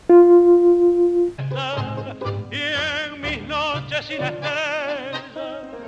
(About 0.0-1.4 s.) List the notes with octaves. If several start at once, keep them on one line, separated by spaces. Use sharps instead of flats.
F4